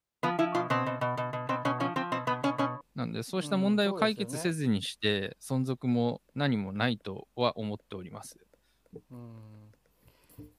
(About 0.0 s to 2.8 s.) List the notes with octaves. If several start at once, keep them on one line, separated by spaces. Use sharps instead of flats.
F3 B3
F3 E4
B2 F4
B2 C4
B2
B2
B2
B2
B2 C4
B2 C#4
F3 C#4
F3 C4
B2 C4
B2 B3
B2 C#4
B2 C#4